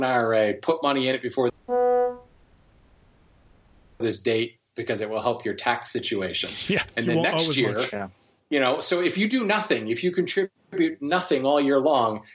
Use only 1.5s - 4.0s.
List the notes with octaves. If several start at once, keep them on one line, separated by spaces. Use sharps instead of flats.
B3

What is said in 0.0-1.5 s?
IRA, put money in it before